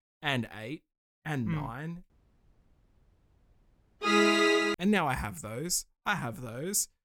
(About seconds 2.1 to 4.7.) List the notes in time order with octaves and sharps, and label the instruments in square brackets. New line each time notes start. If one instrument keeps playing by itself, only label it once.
[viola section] G#3 E4 G#4 [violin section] D#6 F6 B6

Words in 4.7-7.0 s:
And now I have those. I have those